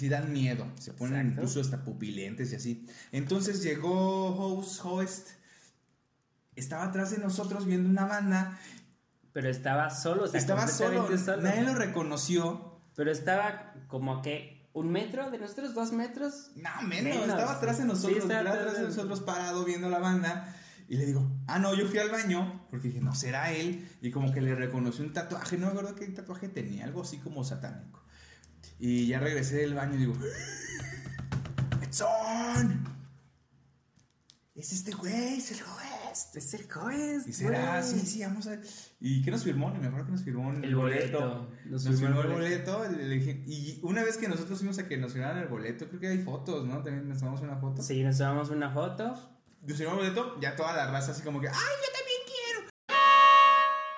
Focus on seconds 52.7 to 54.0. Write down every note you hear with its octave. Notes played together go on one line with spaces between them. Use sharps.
C#5 D#5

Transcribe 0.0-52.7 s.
sí dan miedo. Se ponen Exacto. incluso hasta pupilentes y así. Entonces llegó Host, Host, estaba atrás de nosotros viendo una banda Pero estaba solo, o sea, estaba solo, nadie lo reconoció. Pero estaba como que un metro de nosotros, dos metros. No, menos, Menos. estaba atrás de nosotros, estaba estaba atrás atrás de nosotros parado viendo la banda. Y le digo, ah, no, yo fui al baño, porque dije, no será él. Y como que le reconoció un tatuaje, no me acuerdo qué tatuaje tenía, algo así como satánico. Y ya regresé del baño y digo, ¡Edson! Es este güey, es el Joest. Es el juez. Y será, güey. sí, sí, vamos a. ¿Y qué nos firmó? Ni me acuerdo que nos firmó el, El boleto. Nos, Nos firmó firmó el boleto. y una vez que nosotros fuimos a que nos firmaran el boleto, creo que hay fotos, ¿no? También nos tomamos una foto. Sí, nos tomamos una foto. Nos firmó el boleto, ya toda la raza así como que, ¡ay, yo también quiero!